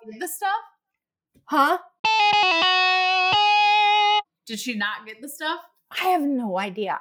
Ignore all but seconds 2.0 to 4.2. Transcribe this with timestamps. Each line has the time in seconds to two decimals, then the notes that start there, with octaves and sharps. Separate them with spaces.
2.05 A4
2.19 G#4
2.33 G#4
2.43 F#4
2.51 E4
2.62 F#4
3.32 G#4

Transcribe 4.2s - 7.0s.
Did she not get the stuff? I have no idea.